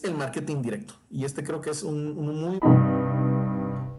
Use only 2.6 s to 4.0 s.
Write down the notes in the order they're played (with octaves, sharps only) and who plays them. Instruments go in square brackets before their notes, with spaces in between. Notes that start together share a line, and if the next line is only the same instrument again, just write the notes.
[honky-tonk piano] G2 C3 D#4 B5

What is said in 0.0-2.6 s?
el marketing directo. Y este creo que es un, muy,